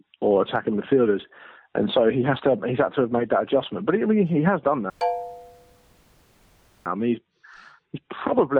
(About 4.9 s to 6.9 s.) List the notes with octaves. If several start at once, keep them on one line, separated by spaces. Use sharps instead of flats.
B4 F5 A5 A#5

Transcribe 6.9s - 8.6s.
I mean, he's, he's probably.